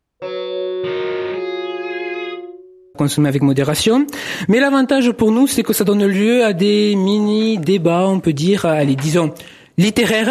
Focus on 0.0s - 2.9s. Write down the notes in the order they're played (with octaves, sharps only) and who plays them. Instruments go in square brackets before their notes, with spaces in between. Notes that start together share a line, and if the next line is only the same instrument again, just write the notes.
[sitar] F#3 [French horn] B4
[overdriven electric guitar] F3 D#4 [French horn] A#4
[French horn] F4 [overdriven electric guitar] G#4